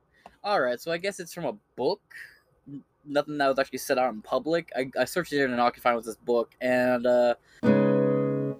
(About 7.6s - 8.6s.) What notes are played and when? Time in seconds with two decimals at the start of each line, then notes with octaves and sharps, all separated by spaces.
7.63 C#3 G#3 B3 D#4